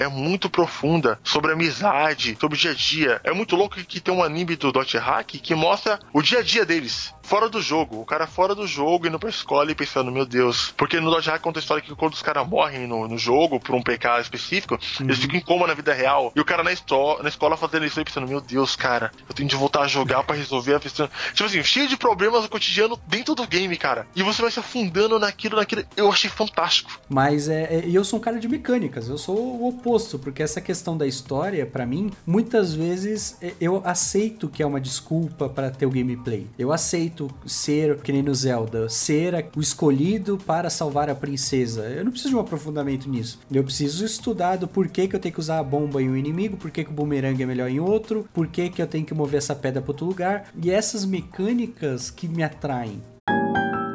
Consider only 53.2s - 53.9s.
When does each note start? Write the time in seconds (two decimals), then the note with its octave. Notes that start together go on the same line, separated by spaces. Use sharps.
53.28 A2 E3 G3 A#3 C#4 G#5 G#6
53.55 G5 G6
53.73 E6